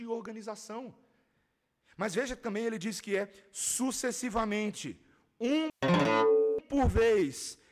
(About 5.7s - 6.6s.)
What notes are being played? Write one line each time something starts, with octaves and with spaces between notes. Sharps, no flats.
C3
F3
G2
C#3
A2